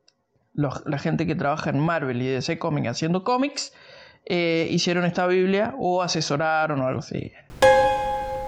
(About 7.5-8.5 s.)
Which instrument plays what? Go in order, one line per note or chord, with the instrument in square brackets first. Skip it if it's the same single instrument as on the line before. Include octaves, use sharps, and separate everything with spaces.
[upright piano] C5 [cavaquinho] G#5